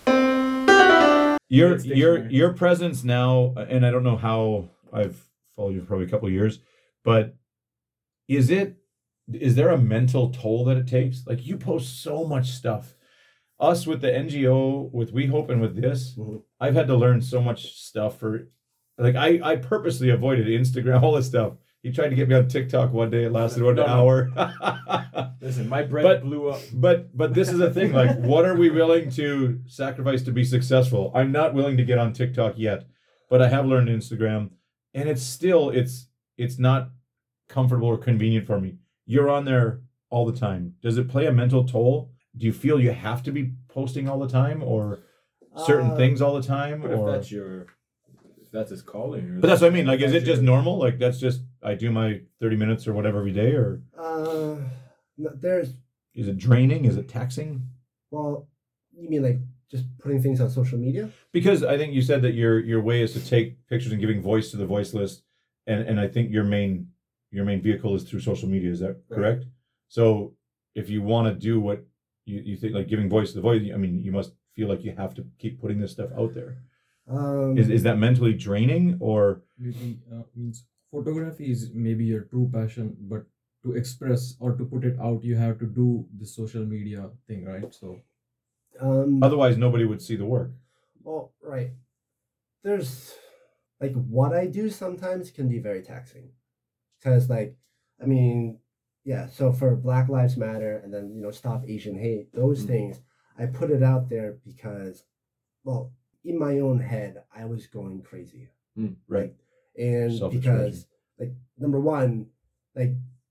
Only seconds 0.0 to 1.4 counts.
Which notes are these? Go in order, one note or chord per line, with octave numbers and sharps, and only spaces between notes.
C4
G4
F#4
E4
D4